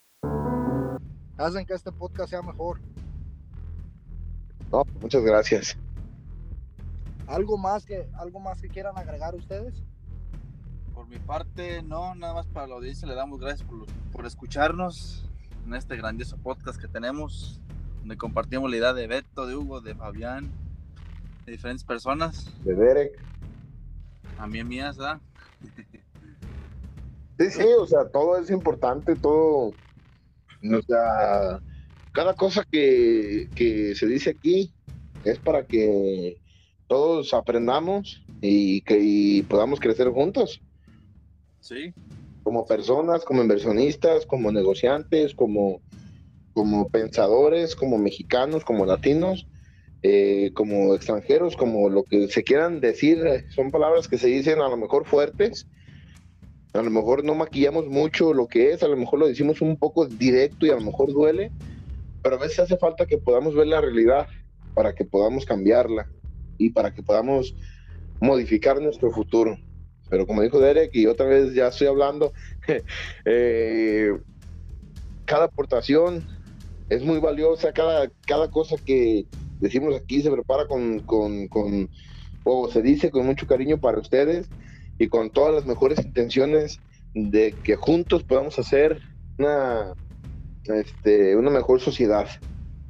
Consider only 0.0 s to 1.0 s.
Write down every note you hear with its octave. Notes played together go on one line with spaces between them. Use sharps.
D2
B3
C3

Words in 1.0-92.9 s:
hacen que este podcast sea mejor. No, muchas gracias. ¿Algo más que, algo más que quieran agregar ustedes? Por mi parte, no, nada más para la audiencia le damos gracias por, por escucharnos en este grandioso podcast que tenemos, donde compartimos la idea de Beto, de Hugo, de Fabián, de diferentes personas, De Derek. también mías, ¿verdad? Sí, sí, o sea, todo es importante, todo. O sea, cada cosa que, que se dice aquí es para que todos aprendamos y que y podamos crecer juntos. Sí, como personas, como inversionistas, como negociantes, como, como pensadores, como mexicanos, como latinos, eh, como extranjeros, como lo que se quieran decir, son palabras que se dicen a lo mejor fuertes, a lo mejor no maquillamos mucho lo que es, a lo mejor lo decimos un poco directo y a lo mejor duele, pero a veces hace falta que podamos ver la realidad para que podamos cambiarla y para que podamos modificar nuestro futuro. Pero como dijo Derek, y otra vez ya estoy hablando, eh, cada aportación es muy valiosa, cada, cada cosa que decimos aquí se prepara con, con, con, o se dice con mucho cariño para ustedes y con todas las mejores intenciones de que juntos podamos hacer una, este, una mejor sociedad.